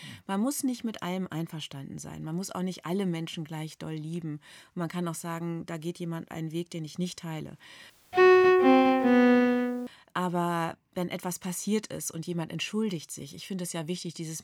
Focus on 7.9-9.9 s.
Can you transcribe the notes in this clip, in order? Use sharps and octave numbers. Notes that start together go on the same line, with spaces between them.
F#4
C4
B3